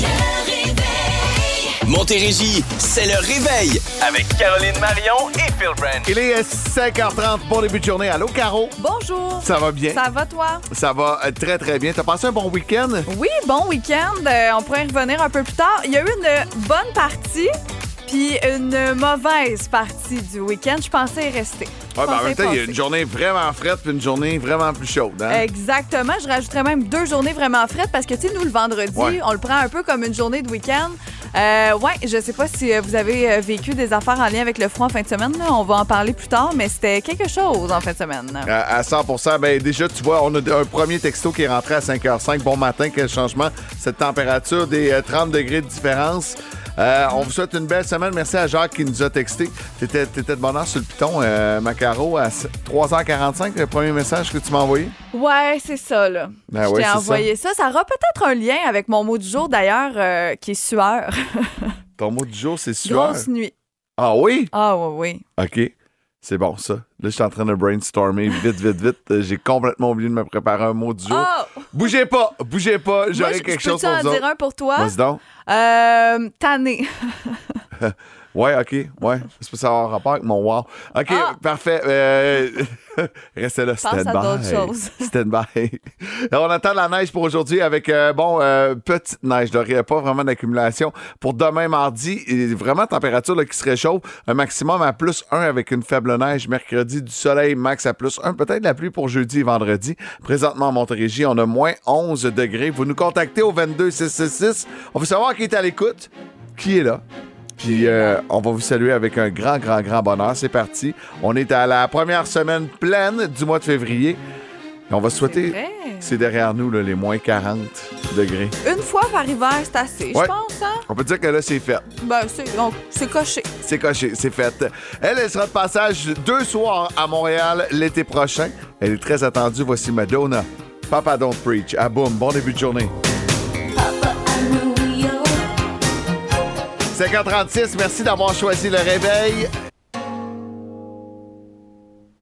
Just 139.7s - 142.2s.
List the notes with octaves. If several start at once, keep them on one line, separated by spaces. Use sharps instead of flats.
G#2 A#3 C#4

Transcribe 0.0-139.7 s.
Le réveil. Montérégie, c'est le réveil avec Caroline Marion et Phil Brand. Il est 5h30, bon début de journée. Allô, Caro? Bonjour. Ça va bien? Ça va, toi? Ça va euh, très, très bien. T'as passé un bon week-end? Oui, bon week-end. Euh, on pourrait y revenir un peu plus tard. Il y a eu une bonne partie. Puis une mauvaise partie du week-end, je pensais y rester. Ouais, ben, en même temps, il y a une journée vraiment frette puis une journée vraiment plus chaude. Hein? Exactement. Je rajouterais même deux journées vraiment fraîches parce que, tu sais, nous, le vendredi, Ouais. on le prend un peu comme une journée de week-end. Euh, ouais, je sais pas si euh, vous avez euh, vécu des affaires en lien avec le froid en fin de semaine. là. On va en parler plus tard, mais c'était quelque chose en fin de semaine. À, à 100 ben déjà, tu vois, on a un premier texto qui est rentré à 5h05. Bon matin, quel changement? Cette température des euh, 30 degrés de différence. Euh, on vous souhaite une belle semaine. Merci à Jacques qui nous a texté. T'étais, t'étais de bonne heure sur le piton, euh, Macaro, à 3h45, le premier message que tu m'as envoyé? Ouais, c'est ça, là. Je ouais, t'ai c'est envoyé ça. ça. aura peut-être un lien avec mon mot du jour, d'ailleurs, euh, qui est sueur. Ton mot du jour, c'est sueur? Grosse nuit. Ah oui? Ah, oui, oui. OK. C'est bon, ça. Là, je suis en train de brainstormer vite, vite, vite. Euh, J'ai complètement oublié de me préparer un mot du jour. Oh! Bougez pas, bougez pas. J'aurai je- quelque je chose pour en vous dire autres. un pour toi? Vas-y donc. Euh, tanné. Ouais, OK. Ouais. C'est pour ça avoir rapport avec mon wow. OK, Ah! parfait. Euh, restez là, Pense à stand-by. d'autres choses. Stand-by. on attend la neige pour aujourd'hui avec, euh, bon, euh, petite neige. là, pas vraiment d'accumulation. Pour demain, mardi, et vraiment température là, qui se réchauffe. Un maximum à plus 1 avec une faible neige. Mercredi, du soleil, max à plus 1. Peut-être la pluie pour jeudi et vendredi. Présentement, à Montérégie, on a moins 11 degrés. Vous nous contactez au 22 666. On veut savoir qui est à l'écoute, qui est là? Puis euh, on va vous saluer avec un grand, grand, grand bonheur. C'est parti. On est à la première semaine pleine du mois de février. Et on va souhaiter, c'est derrière nous, là, les moins 40 degrés. Une fois par hiver, c'est assez, Ouais. je pense, hein? On peut dire que là, c'est fait. Ben, c'est donc, c'est coché. C'est coché, c'est fait. Elle, elle sera de passage deux soirs à Montréal l'été prochain. Elle est très attendue. Voici Madonna. Papa Don't Preach. À boum. Bon début de journée. 5h36, merci d'avoir choisi le réveil.